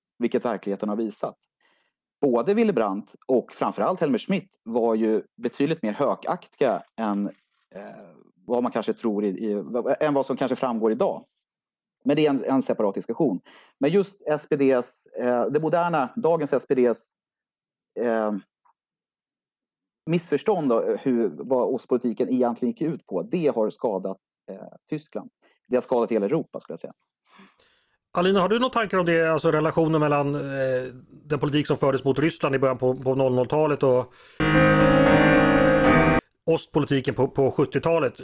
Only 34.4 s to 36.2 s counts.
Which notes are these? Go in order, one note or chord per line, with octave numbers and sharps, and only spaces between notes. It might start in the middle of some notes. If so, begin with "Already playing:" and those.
Already playing: G#2 D#3
C4
C#4
G#2 D#3 D4
C#4
C4
E2 C3 D#3 B3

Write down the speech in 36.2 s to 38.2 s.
ostpolitiken på, på 70-talet?